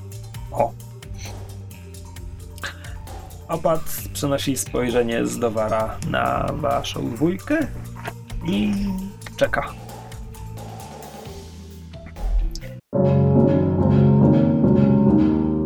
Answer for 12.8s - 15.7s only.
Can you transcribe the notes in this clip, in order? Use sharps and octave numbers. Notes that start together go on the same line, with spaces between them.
F#2 C#3 G#3 C#4
F#1 F#2 D#3 F#3 C#4
C#2 C#3 F#3 C4
F2 D#3 A#3 C#4
C#2 C3 F#3 C#4
D#2 D#3 A#3 D#4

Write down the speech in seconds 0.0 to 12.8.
O. Opat przenosi spojrzenie z Dowara na waszą dwójkę i czeka.